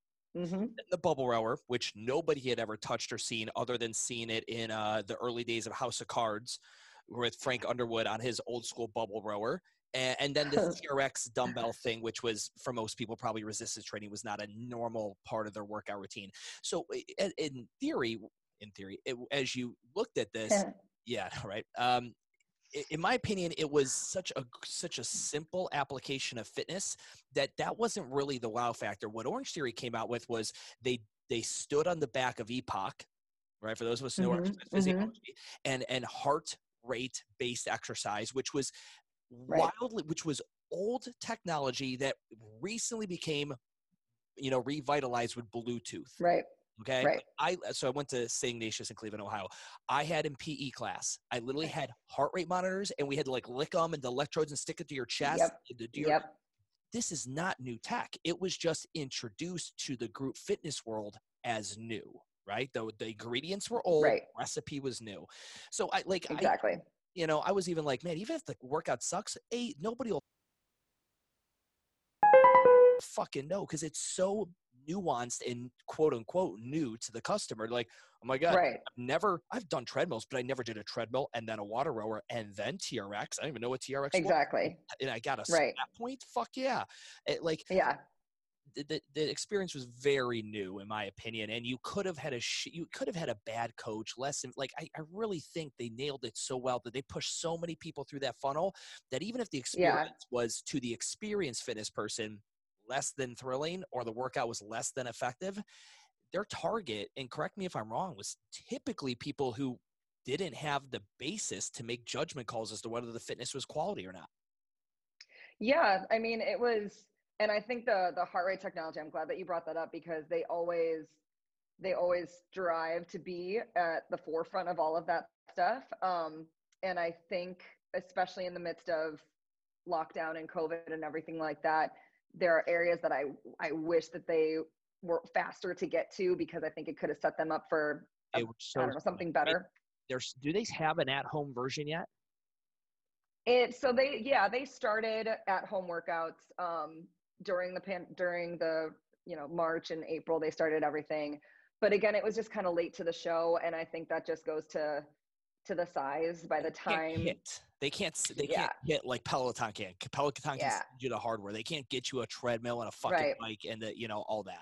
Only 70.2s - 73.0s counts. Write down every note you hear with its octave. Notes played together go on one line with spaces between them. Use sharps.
G#5
C5
B5
B5
B4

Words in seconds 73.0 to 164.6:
fucking know because it's so nuanced and quote unquote new to the customer. Like, oh my god, right. I've never I've done treadmills, but I never did a treadmill and then a water rower and then TRX. I don't even know what TRX was. Exactly. And I got a Right. point. Fuck yeah. It, like Yeah. The, the, experience was very new in my opinion and you could have had a sh- you could have had a bad coach less than like I, I really think they nailed it so well that they pushed so many people through that funnel that even if the experience was to the experienced fitness person less than thrilling or the workout was less than effective their target and correct me if i'm wrong was typically people who didn't have the basis to make judgment calls as to whether the fitness was quality or not. Yeah, I mean, it was, and I think the the heart rate technology. I'm glad that you brought that up because they always, they always strive to be at the forefront of all of that stuff. Um, and I think, especially in the midst of lockdown and COVID and everything like that, there are areas that I I wish that they were faster to get to because I think it could have set them up for a, so, know, something better. There's, do they have an at-home version yet? It so they yeah they started at home workouts um, during the pan during the you know March and April they started everything, but again it was just kind of late to the show and I think that just goes to to the size by the time hit. they can't they yeah. can't hit like Peloton can. Peloton can yeah. you the hardware. They can't get you a treadmill and a fucking right. bike and the you know all that.